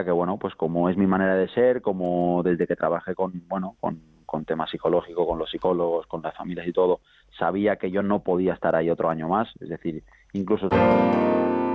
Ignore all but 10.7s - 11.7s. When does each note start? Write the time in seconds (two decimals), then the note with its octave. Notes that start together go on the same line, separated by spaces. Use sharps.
10.71 G2 A#2 F3 A#3 F4 C5
10.91 C3
11.13 D#3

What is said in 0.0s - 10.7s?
que, bueno, pues como es mi manera de ser, como desde que trabajé con, bueno, con, temas psicológicos, con los psicólogos, con las familias y todo, sabía que yo no podía estar ahí otro año más, es decir, incluso